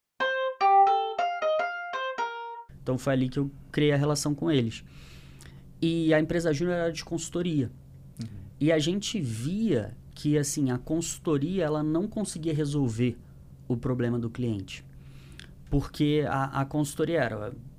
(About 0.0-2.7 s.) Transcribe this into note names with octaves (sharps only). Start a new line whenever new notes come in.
C5
G4
A4
F5
D#5
F5
C5
A#4